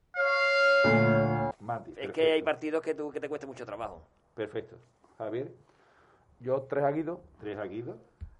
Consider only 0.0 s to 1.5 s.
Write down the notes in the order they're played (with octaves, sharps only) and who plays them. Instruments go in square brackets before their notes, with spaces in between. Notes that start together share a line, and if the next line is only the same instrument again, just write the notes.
[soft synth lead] C#5 [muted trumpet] F5
[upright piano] D2 A#2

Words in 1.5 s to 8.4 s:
Mandy, es perfecto. que hay partidos que, tú, que te cueste mucho trabajo. Perfecto. Javier, Yo tres a Guido, tres a Guido.